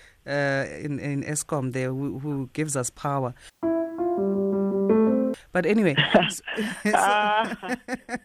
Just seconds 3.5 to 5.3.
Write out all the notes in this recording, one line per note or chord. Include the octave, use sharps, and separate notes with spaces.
E4
F4
G3
G3
G3
G3
A3
C4